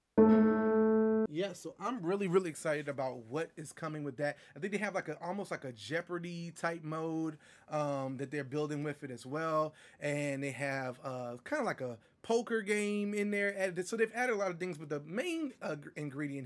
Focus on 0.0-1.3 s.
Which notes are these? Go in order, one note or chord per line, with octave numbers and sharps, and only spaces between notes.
A3